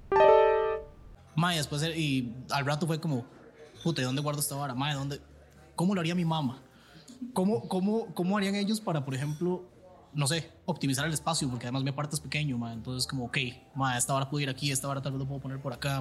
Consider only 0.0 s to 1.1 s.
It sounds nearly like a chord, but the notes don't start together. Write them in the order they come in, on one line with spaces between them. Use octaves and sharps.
G4 A5 D#5 D5 A4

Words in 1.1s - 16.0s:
Mae, después, y al rato fue como, puta, ¿de dónde guardo esta vara? Mae, ¿dónde? ¿Cómo lo haría mi mamá? ¿Cómo, cómo, ¿Cómo harían ellos para, por ejemplo, no sé, optimizar el espacio? Porque además mi aparte es pequeño, ma, entonces como, ok, ma, esta hora puedo ir aquí, esta hora tal vez lo puedo poner por acá,